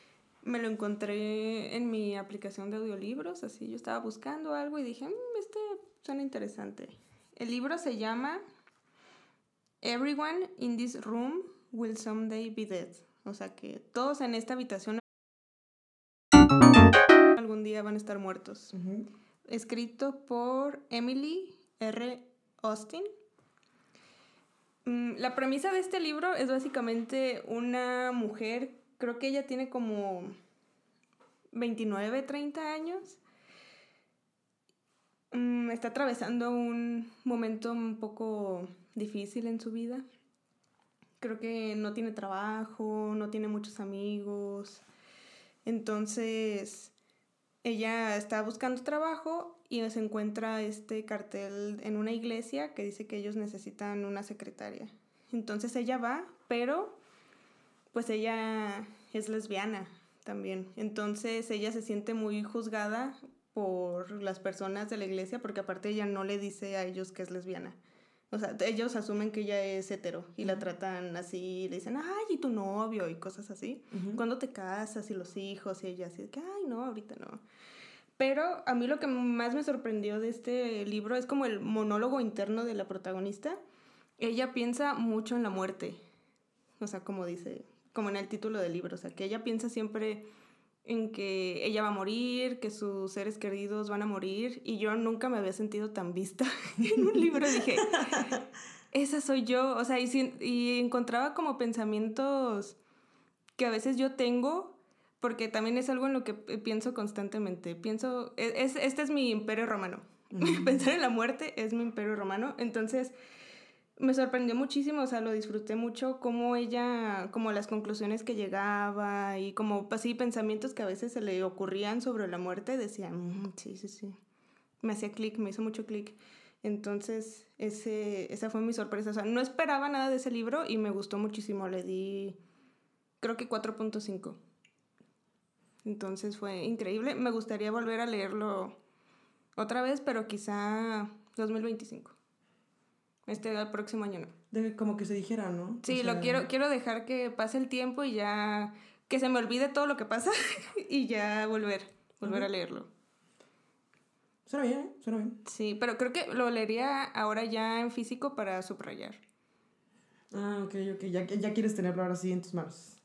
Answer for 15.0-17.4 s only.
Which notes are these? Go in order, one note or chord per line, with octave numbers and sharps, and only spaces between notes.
C2 F#2 D4 F#5 F6 B6
C#3 C#4 E6
B2 B3 C#4 D#4 D5 C#7
F#2 A3 A#3 D#5 A5
G#4 C5 C#5 D#5 F#5 G5
D4 E4 F#4 D#5 E5 G5